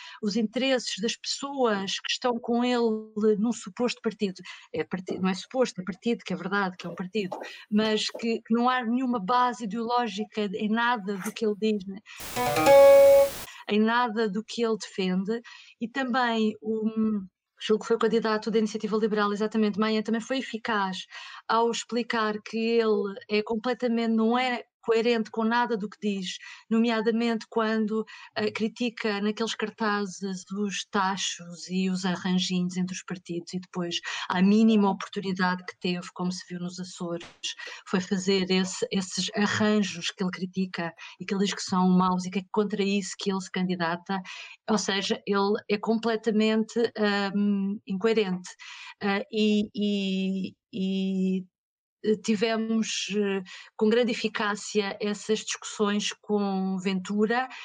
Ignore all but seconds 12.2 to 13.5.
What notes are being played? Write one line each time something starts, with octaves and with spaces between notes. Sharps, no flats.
B3
D3
D#3
C#4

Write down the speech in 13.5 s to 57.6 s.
em nada do que ele defende, e também um, julgo que foi o candidato da Iniciativa Liberal, exatamente, Maia, também foi eficaz ao explicar que ele é completamente, não é coerente com nada do que diz, nomeadamente quando uh, critica naqueles cartazes os tachos e os arranjinhos entre os partidos e depois a mínima oportunidade que teve, como se viu nos Açores, foi fazer esse, esses arranjos que ele critica e que ele diz que são maus e que é contra isso que ele se candidata, ou seja, ele é completamente um, incoerente. Uh, e, e, e tivemos eh, com grande eficácia essas discussões com Ventura,